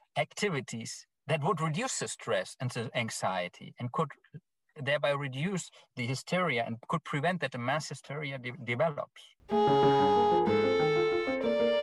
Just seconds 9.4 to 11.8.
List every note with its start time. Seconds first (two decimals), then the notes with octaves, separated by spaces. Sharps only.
9.51 A3 G#4
9.67 C#3
9.83 C#3
9.99 G2
10.16 A#3
10.31 F3
10.47 G#2 A4
10.64 C4
10.79 D#3
10.96 F4
11.12 F4
11.27 C4
11.44 A#3 D5
11.60 A#3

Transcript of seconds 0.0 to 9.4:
activities that would reduce the stress and the anxiety and could thereby reduce the hysteria and could prevent that the mass hysteria de- develops.